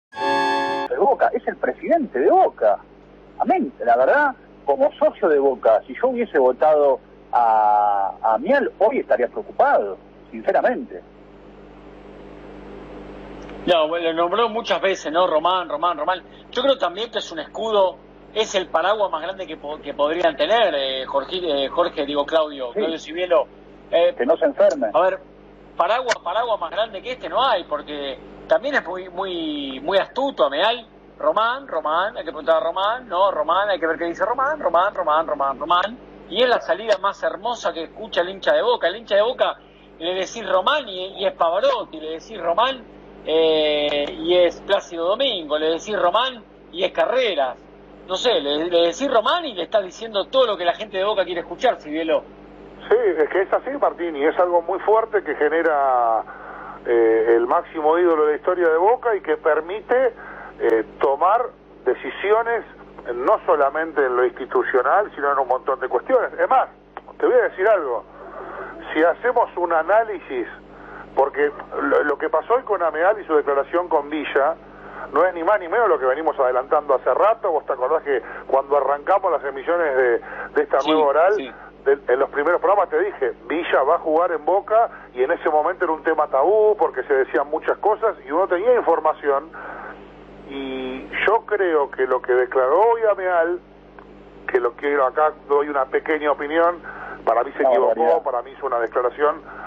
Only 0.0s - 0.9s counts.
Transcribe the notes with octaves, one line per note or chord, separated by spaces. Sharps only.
C#4 F4 G4 C#5 A5 G#6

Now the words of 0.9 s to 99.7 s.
de Boca, es el presidente de Boca. Amén, la verdad, como socio de Boca, si yo hubiese votado a, a Miel, hoy estaría preocupado, sinceramente. No, bueno, lo nombró muchas veces, ¿no? Román, Román, Román. Yo creo también que es un escudo, es el paraguas más grande que, po- que podrían tener, eh, Jorge, eh, Jorge, digo Claudio, Claudio Cibielo. Eh, que no se enferme. A ver, paraguas, paraguas más grande que este no hay, porque también es muy, muy, muy astuto, Ameal. Román, Román, hay que preguntar a Román, no, Román, hay que ver qué dice Román, Román, Román, Román, Román. Y es la salida más hermosa que escucha el hincha de Boca. El hincha de Boca le decís Román y, es Pavarotti, le decís Román eh, y es Plácido Domingo, le decís Román y es Carreras. No sé, le, le decís Román y le estás diciendo todo lo que la gente de Boca quiere escuchar, Cibielo. Sí, es que es así, Martín, y es algo muy fuerte que genera eh, el máximo ídolo de la historia de Boca y que permite eh, tomar decisiones no solamente en lo institucional, sino en un montón de cuestiones. Es más, te voy a decir algo, si hacemos un análisis, porque lo, lo que pasó hoy con Ameal y su declaración con Villa, no es ni más ni menos lo que venimos adelantando hace rato. ¿Vos te acordás que cuando arrancamos las emisiones de, de esta nueva oral, de- en los primeros programas te dije, Villa va a jugar en Boca y en ese momento era un tema tabú porque se decían muchas cosas y uno tenía información y yo creo que lo que declaró hoy Ameal, que lo quiero acá, doy una pequeña opinión, para mí se equivocó, para mí hizo una declaración